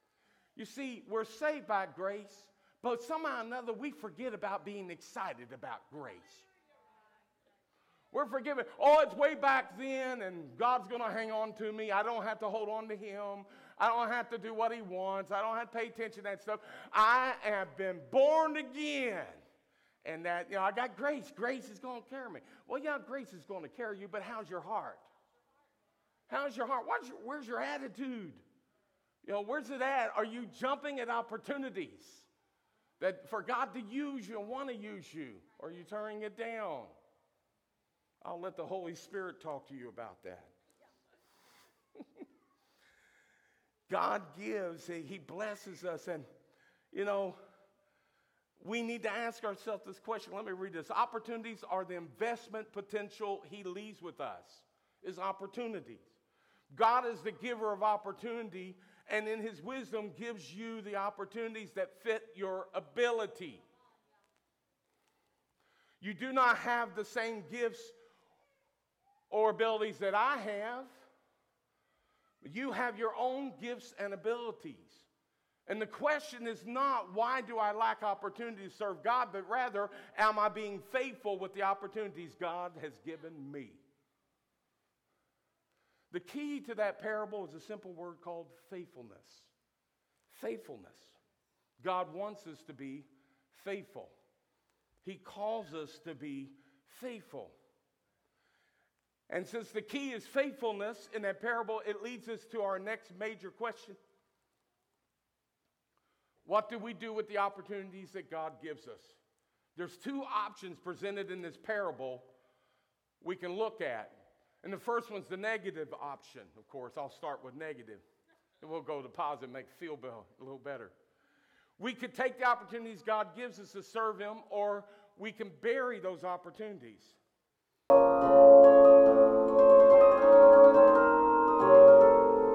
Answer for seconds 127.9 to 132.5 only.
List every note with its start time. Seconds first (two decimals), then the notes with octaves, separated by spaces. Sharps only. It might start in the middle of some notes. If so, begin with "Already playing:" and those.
Already playing: C#3 F3 A#3 A#4 C#5 D#5
128.21 C#3 F3 A3
128.64 C#5
128.84 D#5
129.06 A2 A3 C4
129.48 C#5
129.59 C5
129.70 C#5
129.80 C5
129.90 A2 A3 C4 C5
130.01 D#5
130.11 C#5
130.17 C#4 D#4
130.32 C#4
130.43 C4
130.53 C#4
130.64 C#4
130.74 D#3 A3 C4 C5
130.88 C5
130.95 A#4
131.48 D#5
131.59 C3 F#3 A3 C4 C#5
131.74 C5
131.88 A#4
132.01 A4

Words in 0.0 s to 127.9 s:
You see, we're saved by grace, but somehow or another we forget about being excited about grace. We're forgiven. Oh, it's way back then, and God's going to hang on to me. I don't have to hold on to Him. I don't have to do what He wants. I don't have to pay attention to that stuff. I have been born again. And that, you know, I got grace. Grace is going to carry me. Well, yeah, grace is going to carry you, but how's your heart? How's your heart? Your, where's your attitude? You know, where's it at? Are you jumping at opportunities that for God to use you and want to use you? Or are you turning it down? I'll let the Holy Spirit talk to you about that. God gives, He blesses us, and you know, we need to ask ourselves this question. Let me read this. Opportunities are the investment potential He leaves with us, is opportunities. God is the giver of opportunity, and in His wisdom gives you the opportunities that fit your ability. You do not have the same gifts or abilities that I have. You have your own gifts and abilities. And the question is not why do I lack opportunity to serve God, but rather, am I being faithful with the opportunities God has given me? The key to that parable is a simple word called faithfulness. Faithfulness. God wants us to be faithful, He calls us to be faithful. And since the key is faithfulness in that parable, it leads us to our next major question. What do we do with the opportunities that God gives us? There's two options presented in this parable we can look at. And the first one's the negative option, of course. I'll start with negative, and we'll go to positive, make feel a little better. We could take the opportunities God gives us to serve Him, or we can bury those opportunities.